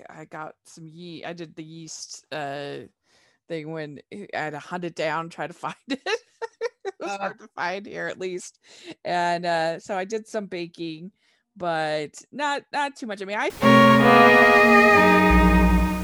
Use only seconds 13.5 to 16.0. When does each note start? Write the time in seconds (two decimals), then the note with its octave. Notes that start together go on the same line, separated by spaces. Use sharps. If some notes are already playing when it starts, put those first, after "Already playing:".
13.60 C3 A3 A#4 C#5
14.02 A#3 B3 G#4 D#5
14.60 A#3
14.91 F#2 D#4
15.30 A#1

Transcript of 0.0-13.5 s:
I got some yeast. I did the yeast uh, thing when I had to hunt it down, try to find it. it was uh, hard to find here, at least. And uh, so I did some baking, but not not too much. I mean, I